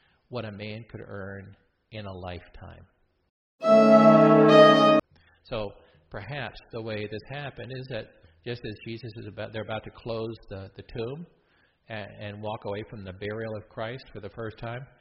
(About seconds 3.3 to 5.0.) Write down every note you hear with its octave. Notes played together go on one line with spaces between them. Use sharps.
D#3 A3 C#4 E5
D#5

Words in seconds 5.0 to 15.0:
So perhaps the way this happened is that just as Jesus is about, they're about to close the, the tomb and, and walk away from the burial of Christ for the first time,